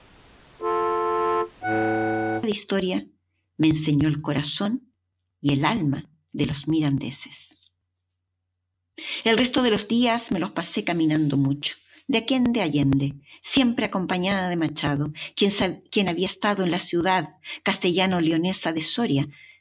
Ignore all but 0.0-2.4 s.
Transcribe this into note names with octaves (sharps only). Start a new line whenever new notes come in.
F4 A4
A2 F#5